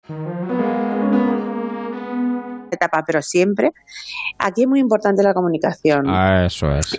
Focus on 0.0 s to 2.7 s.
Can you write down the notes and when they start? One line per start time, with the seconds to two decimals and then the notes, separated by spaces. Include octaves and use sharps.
0.09 D#3
0.26 F3
0.42 F#3
0.49 B3
0.59 G#3 A#3
0.92 B3
1.02 C#4
1.13 B3
1.25 G#3 A#3
1.92 B3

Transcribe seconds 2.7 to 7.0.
etapa, pero siempre, aquí es muy importante la comunicación. Ah, eso es.